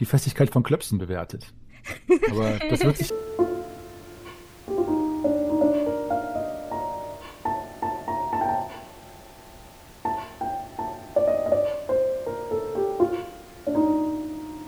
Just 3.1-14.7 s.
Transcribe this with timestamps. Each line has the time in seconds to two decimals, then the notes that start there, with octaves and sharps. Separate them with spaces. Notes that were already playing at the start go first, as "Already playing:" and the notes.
Already playing: A4
3.39 F4
4.68 G4
4.78 F4
4.87 D#4
5.24 D4
5.49 D#4
5.61 D4
5.86 A#4
6.10 F5
6.35 D#5
6.71 A#5
7.45 A5
7.82 A5
8.08 A#5
8.33 A5
8.41 G5
8.49 A5
10.05 A5
10.41 G5
10.79 A5
11.16 D5
11.28 D#5
11.46 D#5
11.52 D5
11.89 C5
12.26 A#4
12.51 A4
12.75 G4
13.00 F4
13.67 D4
13.75 D#4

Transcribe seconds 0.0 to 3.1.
die Festigkeit von Klöpsen bewertet. Aber das wird sich